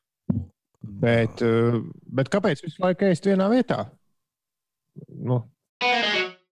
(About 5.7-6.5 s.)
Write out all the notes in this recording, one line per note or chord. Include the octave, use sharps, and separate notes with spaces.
B3
A#3
G#3
F#3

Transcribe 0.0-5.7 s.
Bet, eh, bet kāpēc visu laiku ēst vienā vietā? Nu,